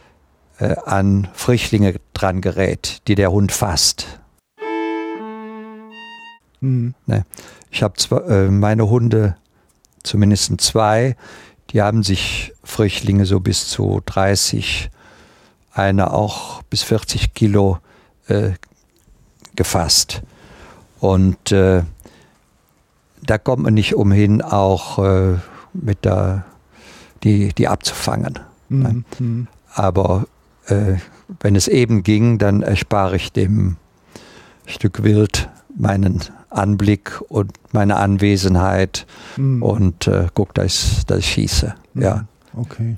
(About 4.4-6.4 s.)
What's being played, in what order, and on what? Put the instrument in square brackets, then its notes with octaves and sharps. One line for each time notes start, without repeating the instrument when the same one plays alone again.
[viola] E4 A4
A3
A#5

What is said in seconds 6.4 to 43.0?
Hm. Ich habe äh, meine Hunde, zumindest zwei, die haben sich Frischlinge so bis zu 30, einer auch bis 40 Kilo äh, gefasst. Und äh, da kommt man nicht umhin, auch äh, mit der, die, die abzufangen. Hm. Hm. Aber äh, wenn es eben ging, dann erspare ich dem Stück Wild meinen Anblick und meine Anwesenheit Hm. und äh, guck, dass ich, dass ich schieße. Ja, Okay.